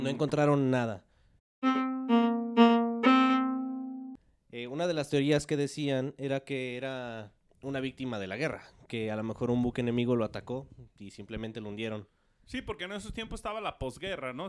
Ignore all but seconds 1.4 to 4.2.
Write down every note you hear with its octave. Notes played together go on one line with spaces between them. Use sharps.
C4
A#3
A#3
C4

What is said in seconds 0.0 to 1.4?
No encontraron nada.